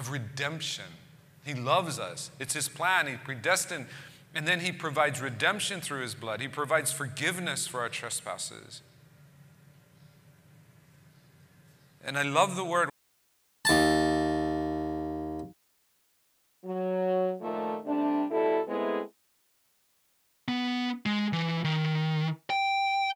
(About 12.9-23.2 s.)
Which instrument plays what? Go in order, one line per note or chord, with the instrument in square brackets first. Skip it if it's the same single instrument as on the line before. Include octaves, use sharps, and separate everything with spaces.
[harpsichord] D#2 A5
[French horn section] F#3
A#2 D#3 F3 A3
C3 G3 A3 D4
B2 G3 E4 A4
G#3 A3 B3 C4 E4 G#4
[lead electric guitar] B3
G#3
E3
D#3
G5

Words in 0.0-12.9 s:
have redemption. He loves us, it's his plan. He predestined and then he provides redemption through his blood. He provides forgiveness for our trespasses. And I love the word